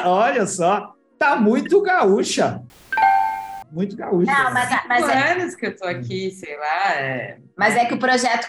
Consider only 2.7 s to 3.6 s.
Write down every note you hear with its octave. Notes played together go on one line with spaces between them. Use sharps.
G5 A5 G6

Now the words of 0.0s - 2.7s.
olha só. Tá muito gaúcha.